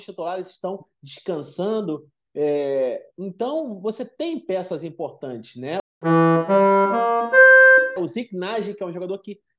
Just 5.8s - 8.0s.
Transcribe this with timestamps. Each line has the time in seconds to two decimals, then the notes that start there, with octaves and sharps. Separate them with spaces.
6.04 E3
6.48 G3
6.92 A#3
7.33 C5